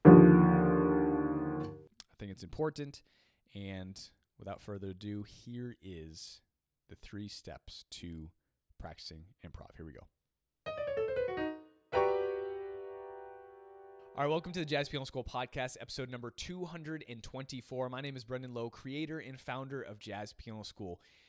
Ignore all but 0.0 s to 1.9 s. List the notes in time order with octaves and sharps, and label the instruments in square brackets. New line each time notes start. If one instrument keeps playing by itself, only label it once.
[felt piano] D#2 D3 F3